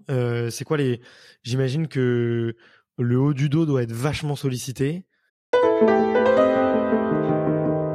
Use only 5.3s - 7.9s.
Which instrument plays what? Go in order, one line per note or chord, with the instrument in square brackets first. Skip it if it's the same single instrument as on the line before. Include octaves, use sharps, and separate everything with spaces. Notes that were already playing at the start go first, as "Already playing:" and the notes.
[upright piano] B4
[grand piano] E4 [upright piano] A4
[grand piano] A3
[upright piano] G4
[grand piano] A3
[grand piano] A3 [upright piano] B4
[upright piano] C5
[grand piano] C4 [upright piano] D#5
[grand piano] C4
A3
A3
D#3
D#3
D#3
D#3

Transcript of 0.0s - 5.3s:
Euh, C'est quoi les J'imagine que le haut du dos doit être vachement sollicité.